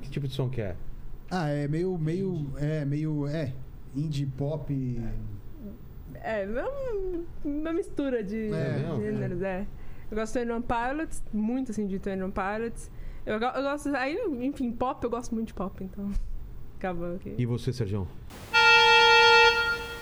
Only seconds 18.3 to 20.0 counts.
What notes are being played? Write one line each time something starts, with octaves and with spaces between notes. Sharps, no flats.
A#4 A5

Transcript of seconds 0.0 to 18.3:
Que tipo de som que é? Ah, é meio, meio, é, meio, é, indie pop. É, é um- uma mistura de É, mesmo? gêneros, é. Eu gosto de 21 Pilots, muito assim de 21 Pilots. Eu, eu gosto, aí, enfim, pop, eu gosto muito de pop, então. Acaba aqui. E você, Sérgio?